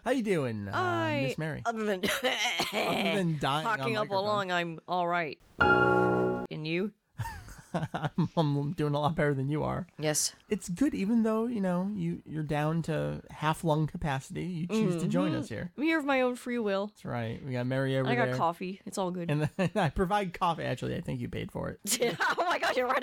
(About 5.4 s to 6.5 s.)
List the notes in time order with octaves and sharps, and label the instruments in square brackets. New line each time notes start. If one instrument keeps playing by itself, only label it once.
[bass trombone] B1 [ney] F#4 [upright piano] G#5 [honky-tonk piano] F6